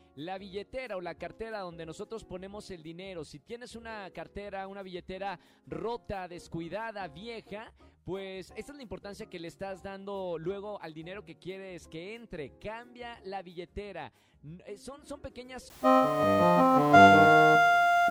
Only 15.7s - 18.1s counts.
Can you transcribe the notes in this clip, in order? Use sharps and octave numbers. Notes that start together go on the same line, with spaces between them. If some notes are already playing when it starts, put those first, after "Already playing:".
C4 D#5
D3
G2
F3
C4
D3
G2 F5
D#3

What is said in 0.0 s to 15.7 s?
La billetera o la cartera donde nosotros ponemos el dinero. Si tienes una cartera, una billetera rota, descuidada, vieja, pues esa es la importancia que le estás dando luego al dinero que quieres que entre. Cambia la billetera. Eh, son, son pequeñas